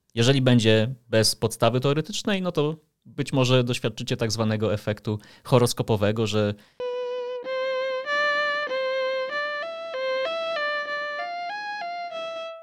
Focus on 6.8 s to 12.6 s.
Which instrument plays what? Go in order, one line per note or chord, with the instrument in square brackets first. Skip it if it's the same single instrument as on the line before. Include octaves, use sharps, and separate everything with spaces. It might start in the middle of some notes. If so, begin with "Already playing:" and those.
Already playing: [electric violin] B4
C5
D5
C5
D5
E5
C5
E5
D5
D5
F5
G#5
F5
E5